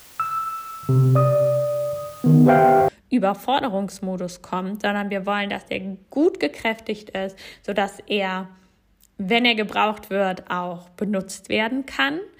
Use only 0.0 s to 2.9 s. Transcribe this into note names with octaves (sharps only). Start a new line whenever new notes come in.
E6
C3
D5 D#6
D#3 B3
G4 B4 C5 E5 F5 G5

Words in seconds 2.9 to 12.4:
Überforderungsmodus kommt, sondern wir wollen, dass er gut gekräftigt ist, sodass er, wenn er gebraucht wird, auch benutzt werden kann